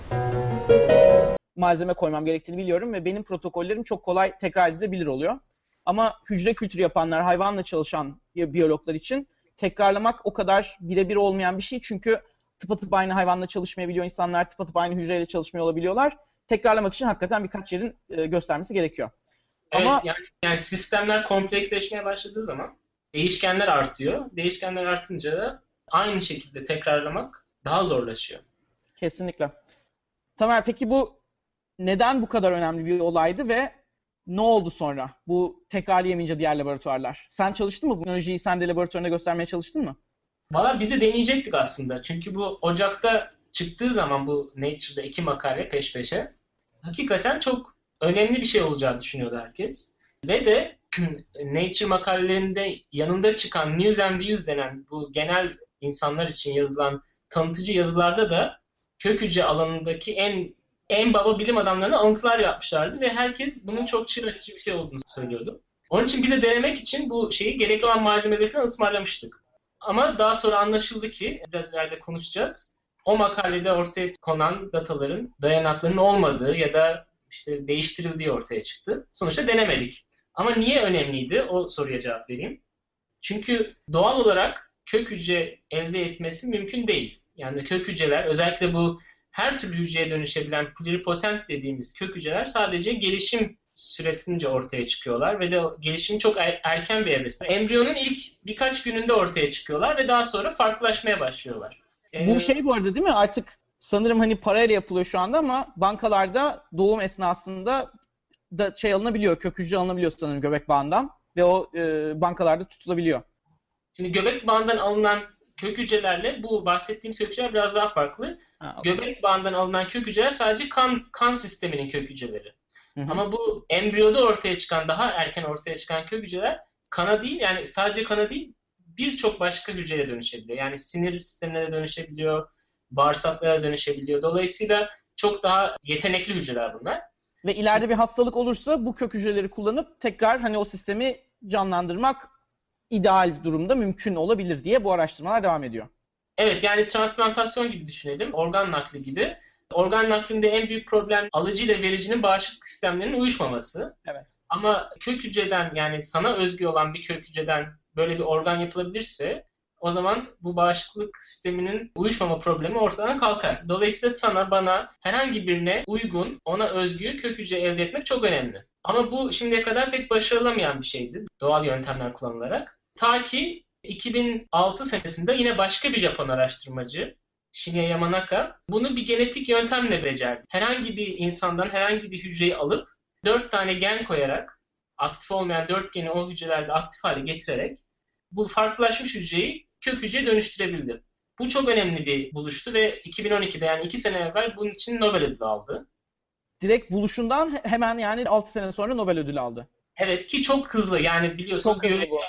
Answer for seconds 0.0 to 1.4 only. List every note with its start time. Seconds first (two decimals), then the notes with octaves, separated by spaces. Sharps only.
0.11 B2
0.32 B2
0.50 A#3
0.69 C#3 A#4 C#5
0.89 F#3 B4 D#5
1.09 D#2